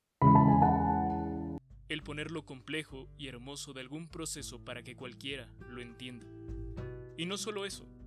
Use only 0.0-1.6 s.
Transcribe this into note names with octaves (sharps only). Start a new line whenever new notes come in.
E2 C#3 G#3 B5
A5
G#5
F#5 A5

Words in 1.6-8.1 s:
el ponerlo complejo y hermoso de algún proceso para que cualquiera lo entienda. Y no solo eso,